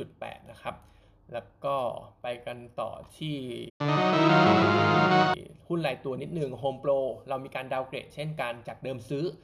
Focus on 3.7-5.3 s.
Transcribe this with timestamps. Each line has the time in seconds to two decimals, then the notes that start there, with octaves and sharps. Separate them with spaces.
3.80 D3
3.88 D#4
3.97 F#3
4.13 D#3 E4
4.29 F#3 F4
4.46 G#2 E4
4.57 E4
4.62 G#2 F4
4.78 D#3
4.94 F#3
5.10 D#3 F#4